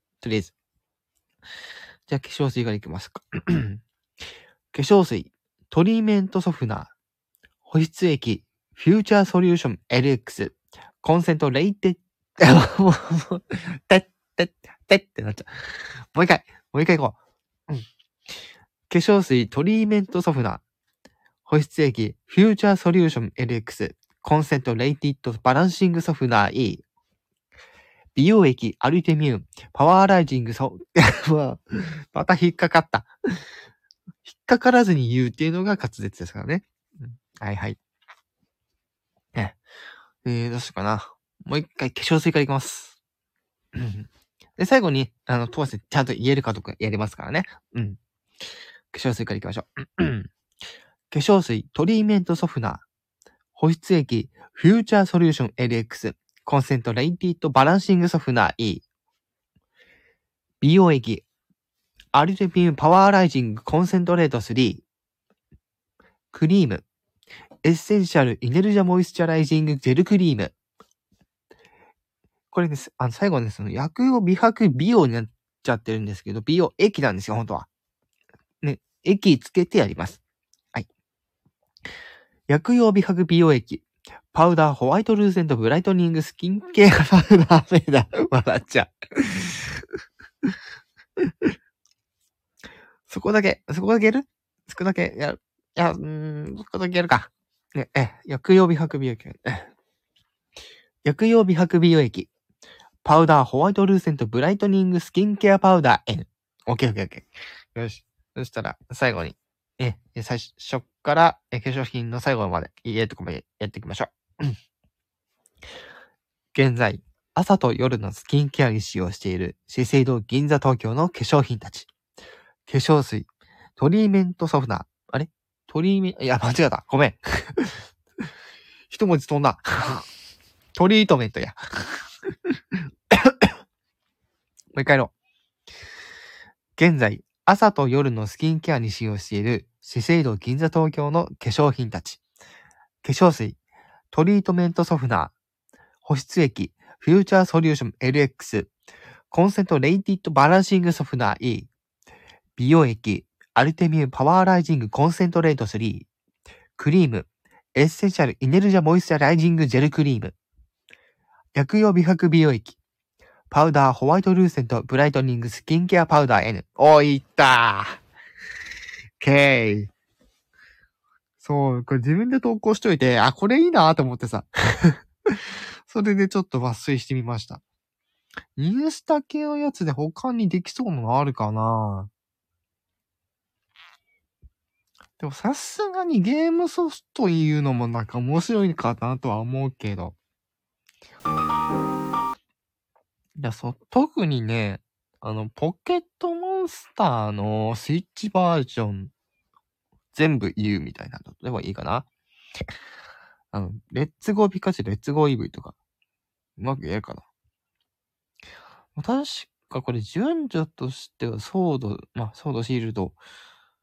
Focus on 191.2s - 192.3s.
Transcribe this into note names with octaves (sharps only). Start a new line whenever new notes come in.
D#2 D6
D#6
A#5 D6
D#3 G3 C4
A#5 D6